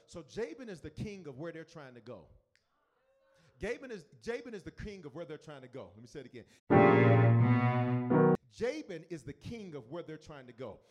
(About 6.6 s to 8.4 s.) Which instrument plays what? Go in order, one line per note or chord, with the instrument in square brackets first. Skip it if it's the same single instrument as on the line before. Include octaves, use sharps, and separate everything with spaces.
[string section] A#2 [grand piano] C#3 F3 A3 D4 G4
[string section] B2
[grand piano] D#3 F#3 B3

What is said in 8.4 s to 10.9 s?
Jabin is the king of where they're trying to go.